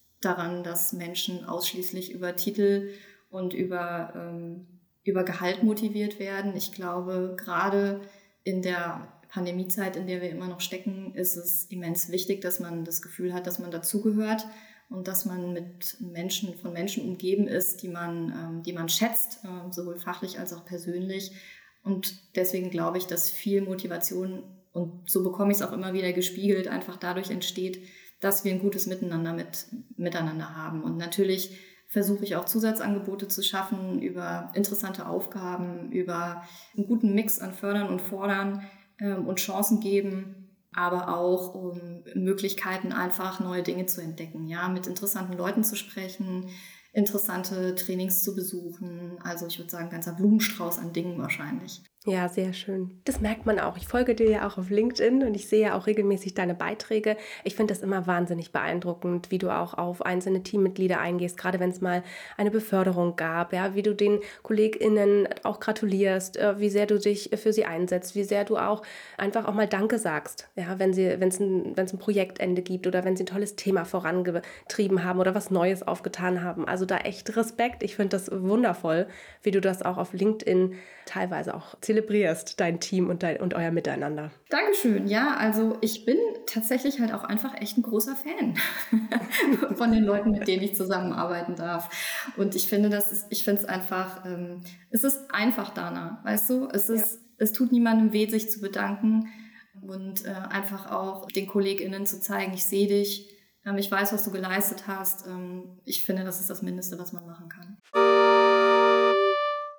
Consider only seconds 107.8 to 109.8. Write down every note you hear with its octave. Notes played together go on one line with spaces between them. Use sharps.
A#3 G4 A#4 D5 D#6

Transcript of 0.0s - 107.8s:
daran, dass Menschen ausschließlich über Titel und über, ähm, über Gehalt motiviert werden. Ich glaube, gerade in der Pandemiezeit, in der wir immer noch stecken, ist es immens wichtig, dass man das Gefühl hat, dass man dazugehört und dass man mit Menschen, von Menschen umgeben ist, die man, ähm, die man schätzt, äh, sowohl fachlich als auch persönlich. Und deswegen glaube ich, dass viel Motivation und so bekomme ich es auch immer wieder gespiegelt, einfach dadurch entsteht, dass wir ein gutes Miteinander mit, miteinander haben. Und natürlich versuche ich auch Zusatzangebote zu schaffen über interessante Aufgaben, über einen guten Mix an Fördern und Fordern, ähm, und Chancen geben, aber auch um Möglichkeiten, einfach neue Dinge zu entdecken, ja, mit interessanten Leuten zu sprechen, interessante Trainings zu besuchen. Also ich würde sagen, ganzer Blumenstrauß an Dingen wahrscheinlich. Ja, sehr schön. Das merkt man auch. Ich folge dir ja auch auf LinkedIn und ich sehe ja auch regelmäßig deine Beiträge. Ich finde das immer wahnsinnig beeindruckend, wie du auch auf einzelne Teammitglieder eingehst, gerade wenn es mal eine Beförderung gab, ja, wie du den KollegInnen auch gratulierst, äh, wie sehr du dich für sie einsetzt, wie sehr du auch einfach auch mal Danke sagst, ja, wenn sie, wenn es ein, wenn es ein Projektende gibt oder wenn sie ein tolles Thema vorangetrieben haben oder was Neues aufgetan haben. Also da echt Respekt. Ich finde das wundervoll, wie du das auch auf LinkedIn teilweise auch zelebrierst, dein Team und, dein, und euer Miteinander. Dankeschön. Ja, also ich bin tatsächlich halt auch einfach echt ein großer Fan von den Leuten, mit denen ich zusammenarbeiten darf. Und ich finde, das ist, ich finde es einfach, ähm, es ist einfach, Dana, weißt du? Es ist, ja. es tut niemandem weh, sich zu bedanken und äh, einfach auch den KollegInnen zu zeigen, ich sehe dich, ähm, ich weiß, was du geleistet hast. Ähm, ich finde, das ist das Mindeste, was man machen kann.